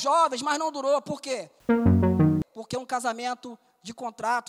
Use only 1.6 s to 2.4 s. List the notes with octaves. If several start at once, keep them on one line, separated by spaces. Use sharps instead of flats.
A#3
F#2
F#3
D#3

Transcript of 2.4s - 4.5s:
Porque é um casamento de contrato,